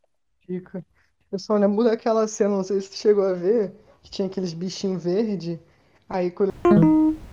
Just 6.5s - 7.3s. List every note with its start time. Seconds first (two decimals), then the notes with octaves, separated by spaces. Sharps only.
6.65 F4
6.71 G#3
6.77 E3
6.82 D#4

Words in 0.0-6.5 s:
Fica. Eu só lembro daquela cena, não sei se tu chegou a ver, que tinha aqueles bichinhos verdes. Aí quando